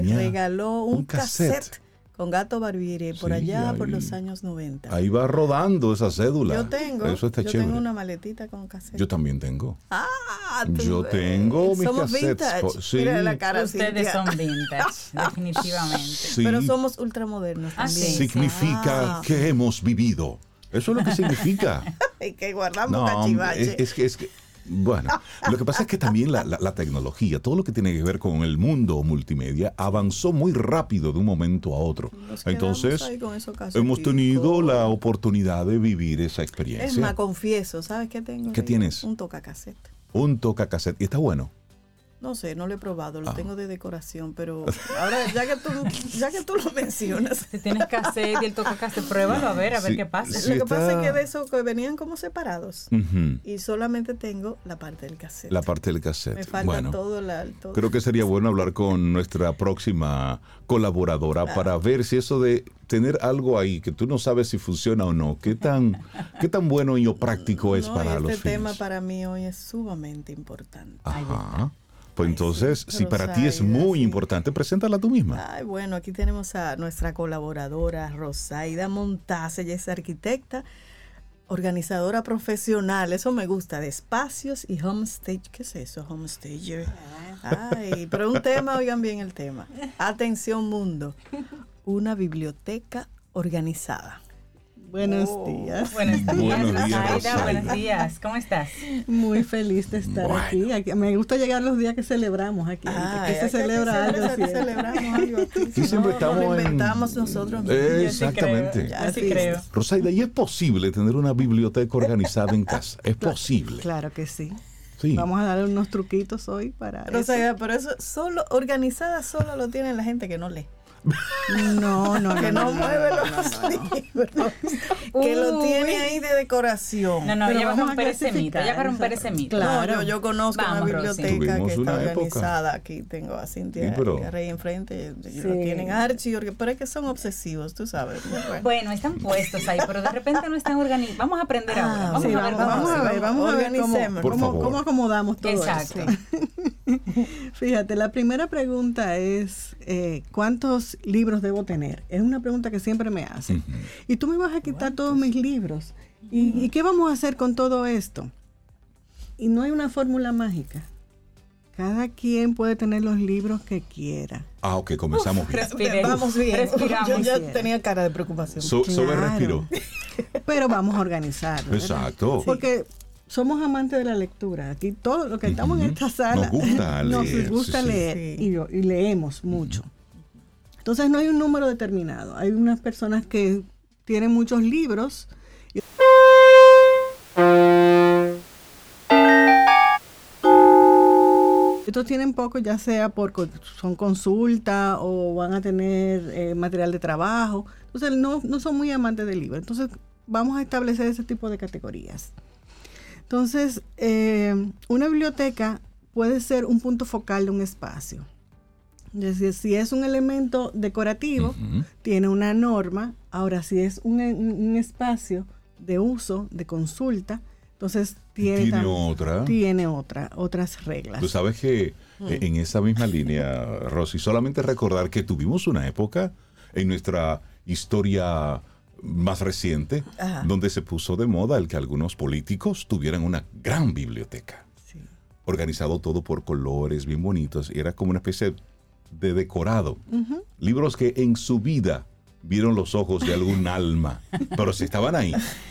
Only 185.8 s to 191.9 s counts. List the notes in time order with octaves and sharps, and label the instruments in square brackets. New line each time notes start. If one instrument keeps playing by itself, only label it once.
[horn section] C5
F3
[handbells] C#4 A#4 E5 A5
G6 A#6
G5
F#5 G#5 A#5 D6 G#6
[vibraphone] D#4 F#4 C5 G#5 A5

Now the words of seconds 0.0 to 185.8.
regaló un, cassette. con Gato Barbieri por allá por los años 90. Ahí va rodando esa cédula. Yo tengo. Eso está yo tengo una maletita con cassette. Yo también tengo. Ah, yo tengo mis somos Vintage. Sí. Mira la cara. Ustedes son vintage, definitivamente. Pero somos ultramodernos ah, también. Significa ah. que hemos vivido eso es lo que significa. y que guardamos cachivache. Es, que, es que, bueno, lo que pasa es que también la, la, tecnología, todo lo que tiene que ver con el mundo multimedia, avanzó muy rápido de un momento a otro. Entonces, hemos tenido la oportunidad de vivir esa experiencia. Es más, confieso, ¿sabes qué tengo? ¿Qué tienes? Un tocacassette. Un tocacassette. ¿Y está bueno? No sé, no lo he probado, lo ah. tengo de decoración, pero ahora ya que tú, ya que tú lo mencionas. Si tienes cassette y el toca cassette, pruébalo a ver, a ver qué pasa. lo que pasa es que de eso que venían como separados y solamente tengo la parte del cassette. La parte del cassette. Me falta todo el alto. Creo que sería bueno hablar con nuestra próxima colaboradora para ver si eso de tener algo ahí que tú no sabes si funciona o no, qué tan, qué tan bueno y o práctico es para este los Este tema para mí hoy es sumamente importante. Ajá. Pues entonces, si para ti es muy importante, preséntala tú misma. Ay, bueno, aquí tenemos a nuestra colaboradora Rosaida Montaz, ella es arquitecta, organizadora profesional, eso me gusta, de espacios y homestage. ¿Qué es eso, homestager? Ay, pero un tema, oigan bien el tema. Atención mundo, una biblioteca organizada. Buenos oh. días. Buenos días, Buenos días. ¿Cómo estás? Muy feliz de estar aquí. Me gusta llegar los días que celebramos aquí. que se celebra algo así. Celebramos algo aquí. siempre estamos lo inventamos nosotros. exactamente. Así creo. Rosaida, ¿y es posible tener una biblioteca organizada en casa? ¿Es posible? Claro que sí. Sí. Vamos a darle unos truquitos hoy para. Rosaida, pero eso solo organizada solo lo tiene la gente que no lee. No, no, que no, mueve los libros. Que lo tiene ahí de decoración. No, no, ya va a romper ese mito. Ya va a romper ese mito. Claro, yo, conozco una biblioteca que está organizada. Aquí tengo a Cintia Rey enfrente. Lo tienen archi, pero es que son obsesivos, tú sabes. Bueno. están puestos ahí, pero de repente no están organizados. Vamos a aprender ah, ahora. Vamos, a ver, vamos, a ver, vamos a ver cómo, cómo, acomodamos todo Exacto. Fíjate, la primera pregunta es, eh, ¿cuántos libros debo tener? Es una pregunta que siempre me hacen. Y tú me vas a quitar todos mis libros. ¿Y, qué vamos a hacer con todo esto? Y no hay una fórmula mágica. Cada quien puede tener los libros que quiera. Ah, ok, comenzamos bien. Vamos bien. Respiramos. Yo ya tenía cara de preocupación. So, respiro. Pero vamos a organizarlo. Exacto. Porque somos amantes de la lectura. Aquí todos los que estamos en esta sala nos gusta leer, nos gusta leer Y, leemos mucho. Entonces no hay un número determinado. Hay unas personas que tienen muchos libros y